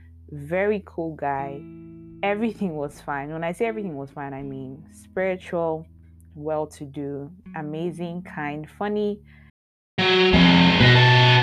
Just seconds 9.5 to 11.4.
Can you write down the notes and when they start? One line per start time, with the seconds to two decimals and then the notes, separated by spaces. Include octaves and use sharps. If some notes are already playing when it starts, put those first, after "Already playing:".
9.99 F#3
10.33 F2 G#3 B3
10.80 B2 B4 D#5
10.96 B3 A5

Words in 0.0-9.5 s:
Very cool guy everything was fine. When I say everything was fine, I mean spiritual, well to do, amazing, kind, funny,